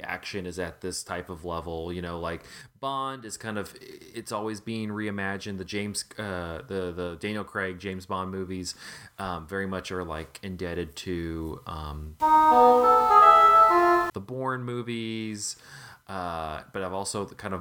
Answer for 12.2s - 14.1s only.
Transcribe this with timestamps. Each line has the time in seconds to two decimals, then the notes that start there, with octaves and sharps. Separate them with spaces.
12.22 D#4
12.51 B3
12.83 A4
13.10 G#4
13.22 E5
13.55 A4
13.70 F4